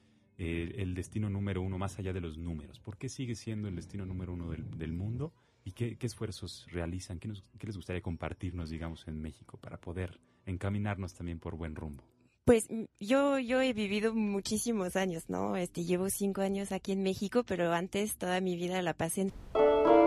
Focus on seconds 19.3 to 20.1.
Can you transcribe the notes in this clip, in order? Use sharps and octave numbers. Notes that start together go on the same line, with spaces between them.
D4 A4 E5
E4 A#4 D5 F5